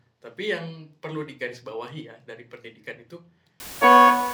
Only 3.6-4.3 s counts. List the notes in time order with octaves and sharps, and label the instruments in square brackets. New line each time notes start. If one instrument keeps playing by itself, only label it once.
[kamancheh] B3 [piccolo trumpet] C#5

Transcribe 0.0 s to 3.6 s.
Tapi yang perlu digarisbawahi ya dari pendidikan itu